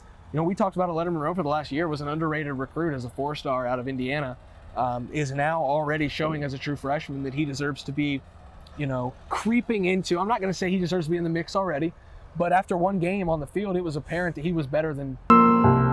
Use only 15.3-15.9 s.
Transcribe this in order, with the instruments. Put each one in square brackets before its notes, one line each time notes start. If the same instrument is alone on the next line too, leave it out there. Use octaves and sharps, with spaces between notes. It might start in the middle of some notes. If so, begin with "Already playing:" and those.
Already playing: [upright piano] F3 A#3 [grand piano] C6 E6
[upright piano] C2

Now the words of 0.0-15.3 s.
you know, we talked about Letterman Row for the last year, was an underrated recruit as a four-star out of Indiana um, is now already showing as a true freshman that he deserves to be, you know, creeping into. I'm not going to say he deserves to be in the mix already, but after one game on the field, it was apparent that he was better than